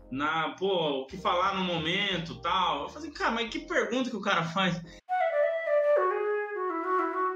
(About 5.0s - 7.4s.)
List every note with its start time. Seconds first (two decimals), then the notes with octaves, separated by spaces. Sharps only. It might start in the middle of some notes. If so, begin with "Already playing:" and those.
5.09 F#5
5.21 E5
5.32 D5
5.43 E5
5.67 D5
5.82 D5
5.97 F#4
6.11 G#4
6.55 F#4
6.70 E4
6.84 F#4
6.99 E4
7.14 F#4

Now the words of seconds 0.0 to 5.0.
Na, pô, o que falar no momento tal. Eu falei, cara, mas que pergunta que o cara faz?